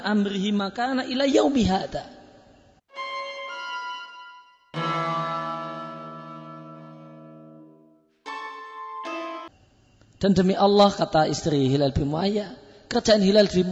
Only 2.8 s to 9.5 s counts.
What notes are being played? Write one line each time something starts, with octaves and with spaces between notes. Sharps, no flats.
C#5 C6
B5 F6
D#2 E3
A4 A5 C6 C#6
E4 F4 A4 D#5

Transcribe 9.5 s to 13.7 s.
Dan demi Allah kata istri Hilal bin Muayyah, kerjaan Hilal bin